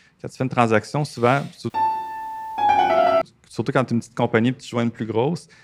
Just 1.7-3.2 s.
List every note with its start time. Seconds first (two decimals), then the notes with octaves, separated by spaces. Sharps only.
1.74 A5
2.58 G#5
2.69 G5
2.79 F#5
2.90 E5
2.97 F5
3.06 E5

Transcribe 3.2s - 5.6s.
surtout quand tu es une petite compagnie et tu joins une plus grosse,